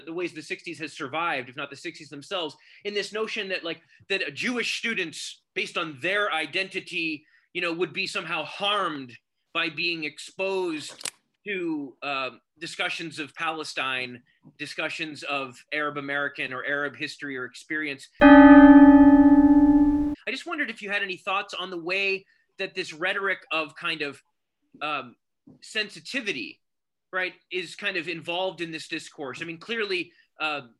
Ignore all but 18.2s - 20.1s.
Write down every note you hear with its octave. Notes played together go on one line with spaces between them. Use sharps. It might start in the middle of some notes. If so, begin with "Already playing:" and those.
C#4 D4 D5